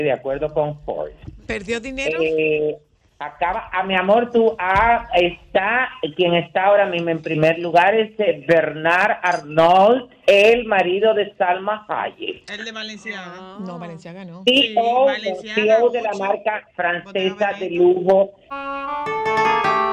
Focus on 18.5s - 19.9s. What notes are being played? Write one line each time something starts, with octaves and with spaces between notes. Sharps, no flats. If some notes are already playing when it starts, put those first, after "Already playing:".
Already playing: C#4
D4
A4
A3 A4
A4
A#3 G#4
A3 G4